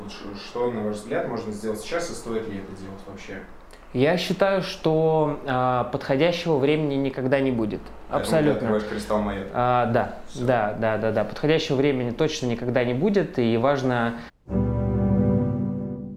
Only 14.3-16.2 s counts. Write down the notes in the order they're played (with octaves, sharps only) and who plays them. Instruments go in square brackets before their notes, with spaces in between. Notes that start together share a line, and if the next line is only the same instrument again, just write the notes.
[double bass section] G#1 C#2 A#2 G3 B3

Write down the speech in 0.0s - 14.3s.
Вот что, на ваш взгляд, можно сделать сейчас и стоит ли это делать вообще? Я считаю, что а, подходящего времени никогда не будет. Ты Абсолютно. открываешь кристалл маяк. А, да, Всё. да, да, да, да. Подходящего времени точно никогда не будет, и важно